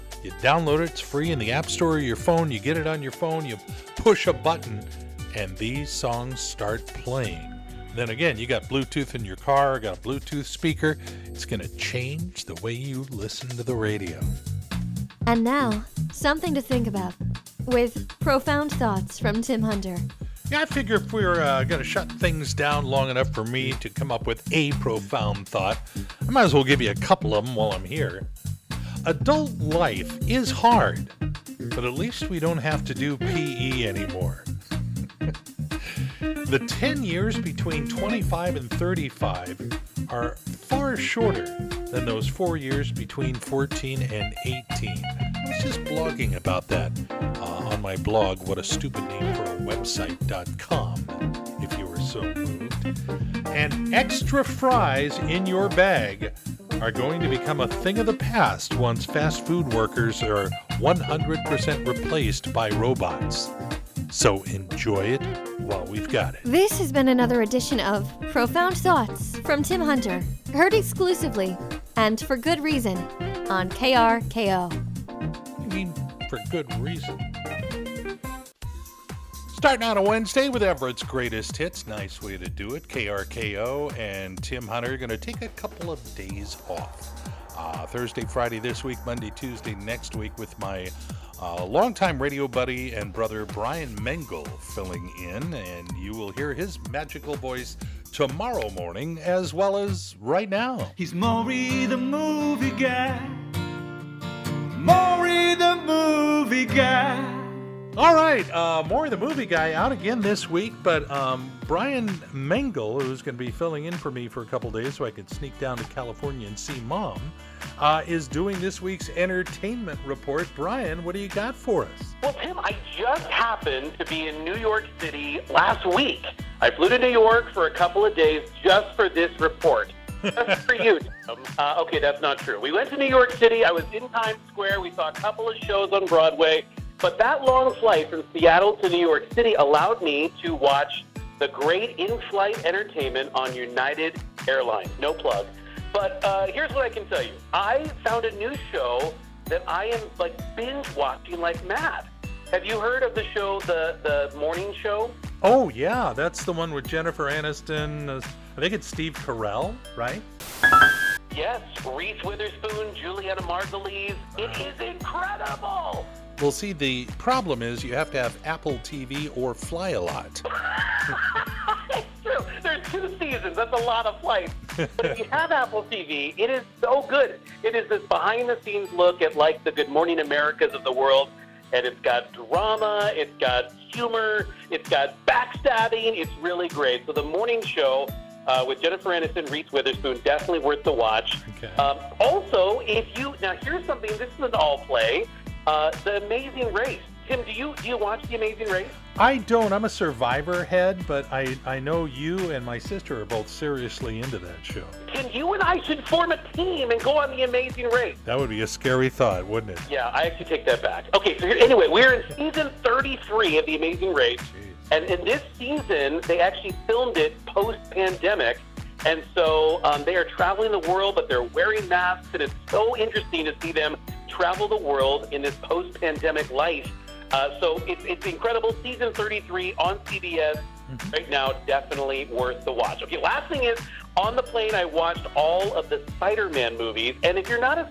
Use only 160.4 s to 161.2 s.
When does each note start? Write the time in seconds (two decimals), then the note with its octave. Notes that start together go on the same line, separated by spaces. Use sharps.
160.63 G#6
160.72 E6
160.81 G6